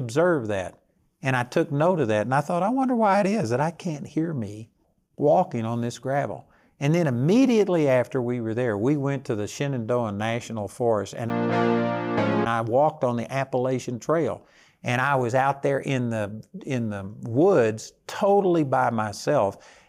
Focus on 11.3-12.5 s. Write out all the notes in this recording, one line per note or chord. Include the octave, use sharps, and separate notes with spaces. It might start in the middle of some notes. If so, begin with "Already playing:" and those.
Already playing: A#2 F3 A#3 D4
A#2 F3 A#3 D4
A2 F3 G#3 C#4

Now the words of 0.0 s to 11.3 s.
observed that. And I took note of that. And I thought, I wonder why it is that I can't hear me walking on this gravel. And then immediately after we were there, we went to the Shenandoah National Forest and